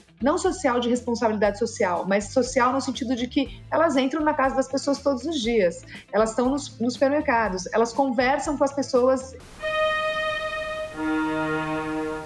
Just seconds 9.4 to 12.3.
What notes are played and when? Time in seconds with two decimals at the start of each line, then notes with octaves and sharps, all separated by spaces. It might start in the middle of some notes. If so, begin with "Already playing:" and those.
9.61 D#5
10.96 D#3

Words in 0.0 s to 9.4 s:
não social de responsabilidade social, mas social no sentido de que elas entram na casa das pessoas todos os dias, elas estão nos, nos supermercados, elas conversam com as pessoas